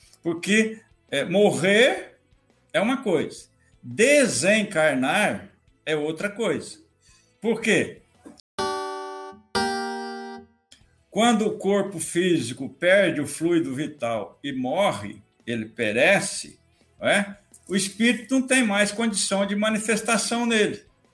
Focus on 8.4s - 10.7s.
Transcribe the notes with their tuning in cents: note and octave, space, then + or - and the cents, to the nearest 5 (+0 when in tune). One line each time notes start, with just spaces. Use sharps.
D4 +0 G4 -40
A#3 +10 G4 +0 A#4 +15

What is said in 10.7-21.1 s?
Quando o corpo físico perde o fluido vital e morre, ele perece, é? o espírito não tem mais condição de manifestação nele.